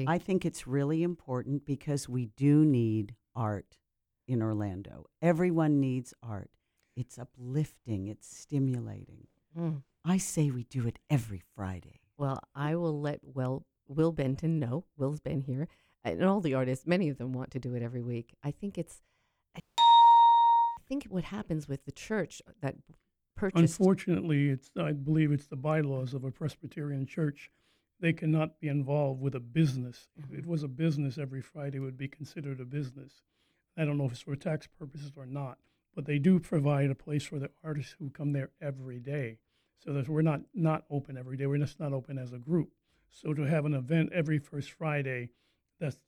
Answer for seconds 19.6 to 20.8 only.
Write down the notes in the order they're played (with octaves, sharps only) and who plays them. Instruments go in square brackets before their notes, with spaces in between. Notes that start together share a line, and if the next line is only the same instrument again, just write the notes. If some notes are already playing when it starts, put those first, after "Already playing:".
[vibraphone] A#5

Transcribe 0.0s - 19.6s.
I think it's really important because we do need art in Orlando. Everyone needs art. It's uplifting, it's stimulating. Mm. I say we do it every Friday. Well, I will let well Will Benton know. Will's been here, and all the artists. Many of them want to do it every week. I think it's. I